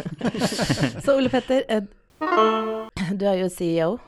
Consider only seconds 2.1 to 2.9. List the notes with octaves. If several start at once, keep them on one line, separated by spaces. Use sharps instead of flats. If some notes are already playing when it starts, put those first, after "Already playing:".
D#4
F#4
F4
A3